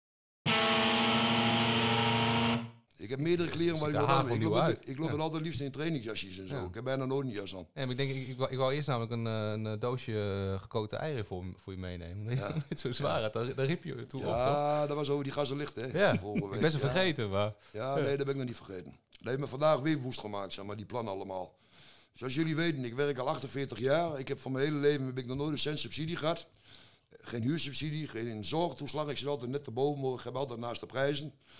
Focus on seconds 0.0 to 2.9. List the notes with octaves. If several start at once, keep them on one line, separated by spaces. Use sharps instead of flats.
A#2 A3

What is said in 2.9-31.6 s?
Ik heb meerdere kleren waar ik nooit aan Ik loop, het- ik loop Ja. altijd liefst in trainingsjasjes en zo. Ja. Ik heb bijna nooit een jas aan. Ja, maar ik denk, ik, ik, wou, ik wou eerst namelijk een, eh, een eh, doosje eh, gekookte eieren voor, voor je meenemen. Ja. zo zwaar had, daar, daar riep je toe op? Ja, dat was over die gassen licht, hè? Ja, vorige ik week. ben ze Ja. vergeten, maar... Ja, nee, dat ben ik nog niet vergeten. Dat heeft me vandaag weer woest gemaakt, zeg maar, die plannen allemaal. Zoals jullie weten, ik werk al 48 jaar. Ik heb van mijn hele leven heb ik nog nooit een cent subsidie gehad. Geen huursubsidie, geen zorgtoeslag. Ik zit altijd net erboven, maar ik heb altijd naast de prijzen.